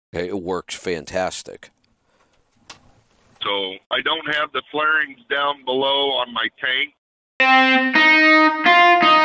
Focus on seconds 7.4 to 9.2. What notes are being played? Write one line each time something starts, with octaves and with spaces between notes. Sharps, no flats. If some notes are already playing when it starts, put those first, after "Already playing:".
Already playing: C4
D#4
F4
D#4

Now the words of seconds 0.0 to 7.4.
Okay? It works fantastic. So I don't have the flarings down below on my tank.